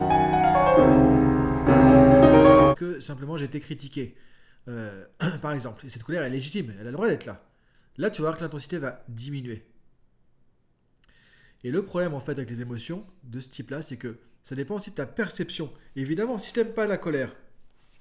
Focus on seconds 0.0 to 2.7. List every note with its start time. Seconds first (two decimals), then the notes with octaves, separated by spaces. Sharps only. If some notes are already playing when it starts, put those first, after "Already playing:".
Already playing: F#2 D#3 F#5
0.10 G#5
0.33 F#5
0.44 F5
0.55 C#5
0.66 C5
0.77 C#2 C3 D#3 D#4
1.66 C#2 C3 D#3 C#4
1.80 C4
1.88 C#4
2.11 C#4
2.23 D#4
2.33 A#4
2.45 C#5
2.60 C#3